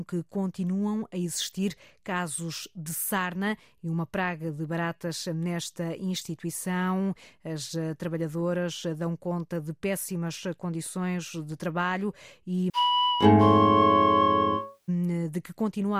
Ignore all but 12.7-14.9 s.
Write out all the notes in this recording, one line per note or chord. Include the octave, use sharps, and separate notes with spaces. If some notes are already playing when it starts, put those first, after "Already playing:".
B5
F2 G#2 A3
C#5 C6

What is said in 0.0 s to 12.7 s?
que continuam a existir casos de sarna e uma praga de baratas nesta instituição. As eh, trabalhadoras dão conta de péssimas condições de trabalho e